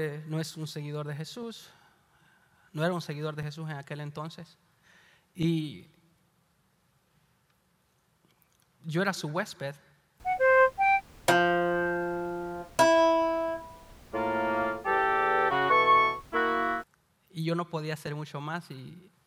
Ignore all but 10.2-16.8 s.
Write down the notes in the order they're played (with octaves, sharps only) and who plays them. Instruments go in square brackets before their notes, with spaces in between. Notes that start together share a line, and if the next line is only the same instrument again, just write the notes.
[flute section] F#5
C5
G5
[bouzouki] F3
E4
[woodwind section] A2 A#3 F4
E2 G4 A4
C#3 F#4
B2 E3 A4 C#6
A#3 E4 F#4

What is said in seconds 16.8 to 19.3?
y yo no podía hacer mucho más y,